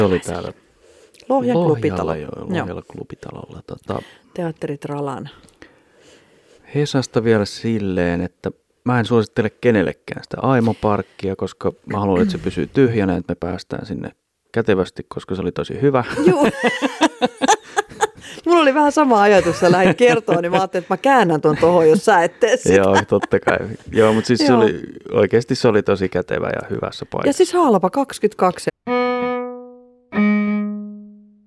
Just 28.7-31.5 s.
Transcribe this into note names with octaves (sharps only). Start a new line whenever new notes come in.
B3
G#3